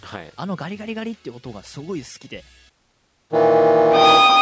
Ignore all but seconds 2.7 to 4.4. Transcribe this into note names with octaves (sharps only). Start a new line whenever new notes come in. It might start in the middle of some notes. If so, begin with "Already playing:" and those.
A#2 D#3 E3
G5 D#6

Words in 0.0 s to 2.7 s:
はい。あのガリガリガリって音がすごい好きで